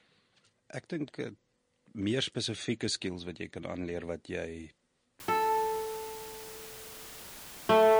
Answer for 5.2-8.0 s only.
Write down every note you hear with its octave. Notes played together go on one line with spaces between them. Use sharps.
A4
A3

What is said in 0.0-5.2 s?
Ek dink uh, meer spesifieke skills wat jy kan aanleer wat jy